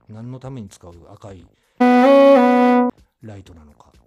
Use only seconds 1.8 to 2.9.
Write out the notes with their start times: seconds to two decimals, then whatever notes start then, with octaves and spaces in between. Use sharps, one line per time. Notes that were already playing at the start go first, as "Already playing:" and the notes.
Already playing: B3
2.04 C#4
2.36 B3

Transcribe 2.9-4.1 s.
ライトなのか。